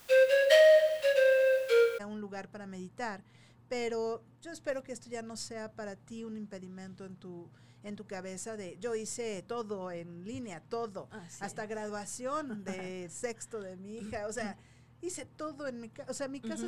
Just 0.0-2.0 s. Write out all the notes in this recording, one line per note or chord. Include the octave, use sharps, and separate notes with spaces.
C5
C#5
D#5
C#5
C5
A#4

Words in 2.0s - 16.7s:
a un lugar para meditar. Pero yo espero que esto ya no sea para ti un impedimento en tu en tu cabeza de yo hice todo en línea, todo, hasta graduación de sexto de mi hija, o sea, hice todo en mi casa, o sea, mi casa